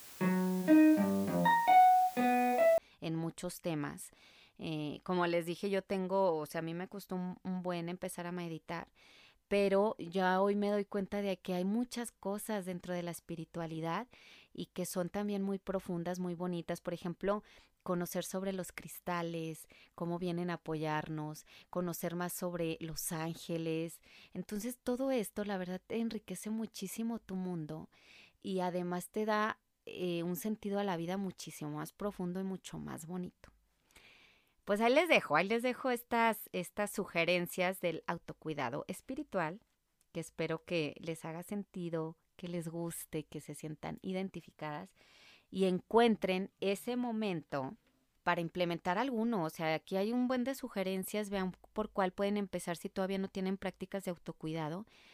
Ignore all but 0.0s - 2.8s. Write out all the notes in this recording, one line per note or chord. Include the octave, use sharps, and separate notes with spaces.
F#3
D#4
G2
F2
A#5
F#5
B3
E5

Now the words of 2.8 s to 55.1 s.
en muchos temas eh, como les dije, yo tengo, o sea, a mí me costó un, buen empezar a meditar, pero ya hoy me doy cuenta de que hay muchas cosas dentro de la espiritualidad y que son también muy profundas, muy bonitas. Por ejemplo, conocer sobre los cristales, cómo vienen a apoyarnos, conocer más sobre los ángeles. Entonces todo esto, la verdad, te enriquece muchísimo tu mundo y además te da eh, un sentido a la vida muchísimo más profundo y mucho más bonito. Pues ahí les dejo, ahí les dejo estas, estas sugerencias del autocuidado espiritual, que espero que les haga sentido, que les guste, que se sientan identificadas y encuentren ese momento para implementar alguno. O sea, aquí hay un buen de sugerencias, vean por cuál pueden empezar si todavía no tienen prácticas de autocuidado